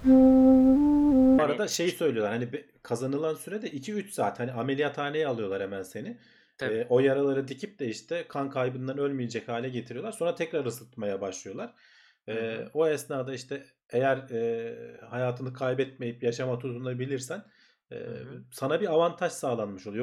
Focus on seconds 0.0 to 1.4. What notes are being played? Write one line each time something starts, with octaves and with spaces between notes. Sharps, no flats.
C4
D4
C4